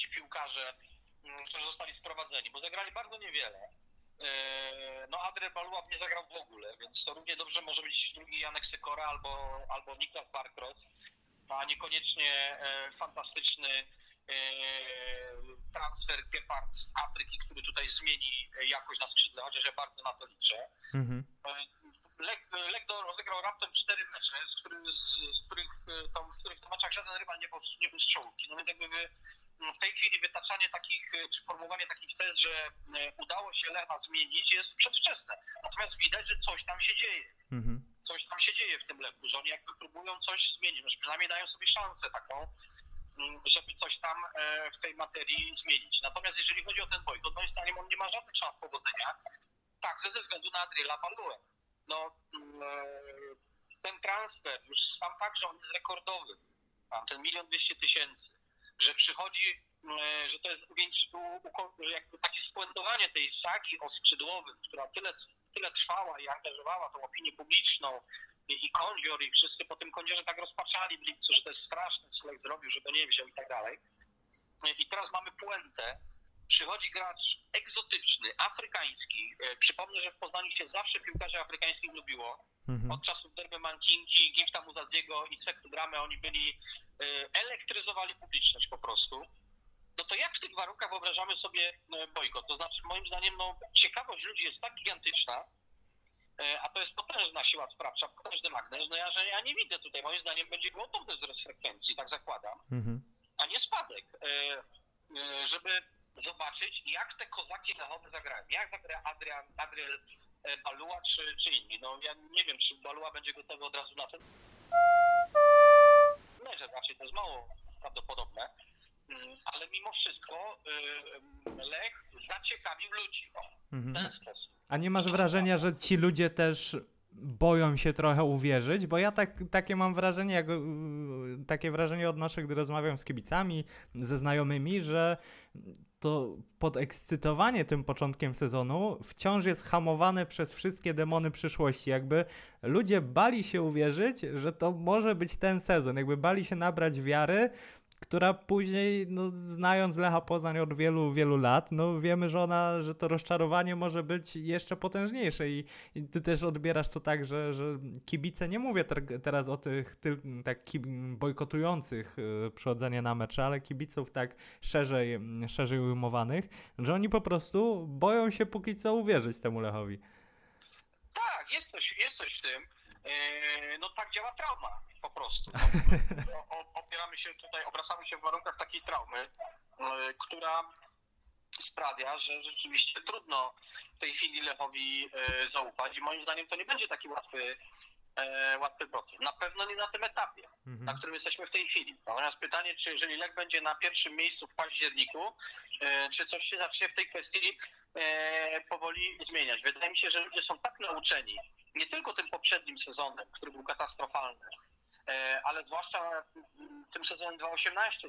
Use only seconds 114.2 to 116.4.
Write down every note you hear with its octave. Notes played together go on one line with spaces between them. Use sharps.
F5
D5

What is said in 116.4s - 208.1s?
mecz, raczej to jest mało prawdopodobne. Mm, ale mimo wszystko Lech zaciekawił ludzi o, w ten mhm. sposób. A nie masz wrażenia, że ci ludzie też boją się trochę uwierzyć, bo ja tak, takie mam wrażenie, jak, takie wrażenie odnoszę, gdy rozmawiam z kibicami, ze znajomymi, że to podekscytowanie tym początkiem sezonu wciąż jest hamowane przez wszystkie demony przyszłości. Jakby ludzie bali się uwierzyć, że to może być ten sezon, jakby bali się nabrać wiary, która później, no, znając Lecha Poznań od wielu, wielu lat, no wiemy, że ona, że to rozczarowanie może być jeszcze potężniejsze i, i ty też odbierasz to tak, że, że kibice, nie mówię ter, teraz o tych ty, tak bojkotujących y, przychodzenie na mecze, ale kibiców tak szerzej, szerzej ujmowanych, że oni po prostu boją się póki co uwierzyć temu Lechowi. Tak, jest coś, jest coś w tym. Yy, no tak działa trauma po prostu. No, opieramy się tutaj, obracamy się w warunkach takiej traumy, yy, która sprawia, że rzeczywiście trudno w tej chwili Lechowi yy, zaufać i moim zdaniem to nie będzie taki łatwy, łatwy proces. Na pewno nie na tym etapie, mhm. na którym jesteśmy w tej chwili. Natomiast pytanie, czy jeżeli Lech będzie na pierwszym miejscu w październiku, czy coś się zacznie w tej kwestii powoli zmieniać. Wydaje mi się, że ludzie są tak nauczeni nie tylko tym poprzednim sezonem, który był katastrofalny, e, ale zwłaszcza tym sezonem 2018